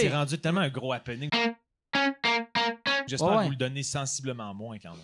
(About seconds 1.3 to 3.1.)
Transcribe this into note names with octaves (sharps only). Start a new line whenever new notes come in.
A#3
C#4
A#3
A#3
C#4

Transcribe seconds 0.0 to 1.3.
c'est rendu tellement un gros happening.